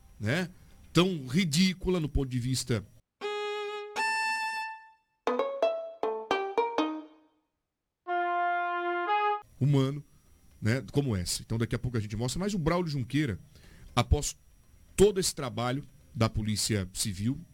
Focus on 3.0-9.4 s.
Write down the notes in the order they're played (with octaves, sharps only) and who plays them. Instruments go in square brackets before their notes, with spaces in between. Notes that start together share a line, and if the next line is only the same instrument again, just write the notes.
[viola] G#4
A5
[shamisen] B3
C#5
E5
A3
G4
A#4
D#4
[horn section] F4
G#4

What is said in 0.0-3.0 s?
né? tão ridícula no ponto de vista